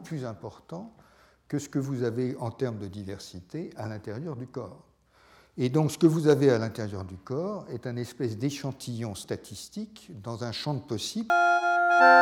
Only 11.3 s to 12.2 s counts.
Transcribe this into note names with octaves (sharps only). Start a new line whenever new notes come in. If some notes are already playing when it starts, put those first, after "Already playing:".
Already playing: F4 G#5
F4
G#5
C4 A5